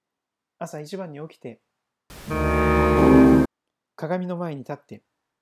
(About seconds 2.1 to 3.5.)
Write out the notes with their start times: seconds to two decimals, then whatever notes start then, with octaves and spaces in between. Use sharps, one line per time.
2.30 D2 D#3
2.97 C2 C4